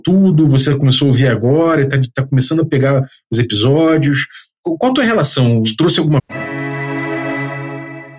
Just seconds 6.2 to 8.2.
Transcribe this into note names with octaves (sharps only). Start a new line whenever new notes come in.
C#3 E4 E5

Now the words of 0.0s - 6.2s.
tudo, você começou a ouvir agora e está tá começando a pegar os episódios. Qual a tua relação? Trouxe alguma